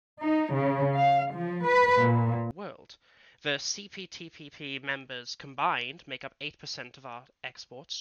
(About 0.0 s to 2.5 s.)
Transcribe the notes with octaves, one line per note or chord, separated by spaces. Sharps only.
D#4
C#3
F5
F3
B4
A#2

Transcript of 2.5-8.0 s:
world. The CPTPP members combined make up 8% of our exports,